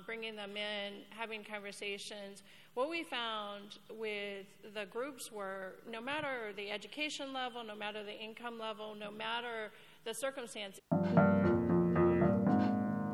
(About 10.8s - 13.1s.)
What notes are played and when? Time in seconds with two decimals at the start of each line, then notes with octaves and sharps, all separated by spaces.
10.92 G2 F3
11.11 A#3
11.17 G2
11.31 C2
11.44 F2
11.49 A#2
11.69 F2 F3
11.89 A#3
11.96 F2
12.09 C2
12.21 G2
12.27 A#2
12.47 G#2 C4
12.67 D#4
12.86 D#3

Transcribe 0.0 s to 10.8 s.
bringing them in, having conversations. What we found with the groups were no matter the education level, no matter the income level, no matter the circumstance,